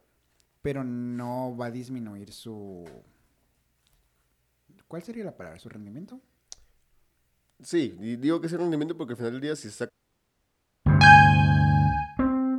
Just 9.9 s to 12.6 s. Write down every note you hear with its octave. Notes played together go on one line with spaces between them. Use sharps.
D2 G2 C3
G#5 G6
C4